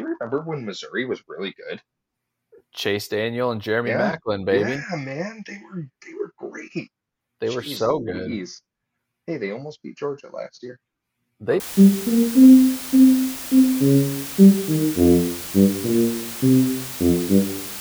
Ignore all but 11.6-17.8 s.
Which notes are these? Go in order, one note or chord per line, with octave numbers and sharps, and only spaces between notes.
G3
A#3
C4
C4
C4
C#3
G3
D#3
F2
G2
A#2
C3
F2
G2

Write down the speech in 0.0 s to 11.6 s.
remember when Missouri was really good? Chase Daniel and Jeremy Yeah. Maclin, baby. Yeah, man, they were they were great. They were so good. Louise. Hey, they almost beat Georgia last year. They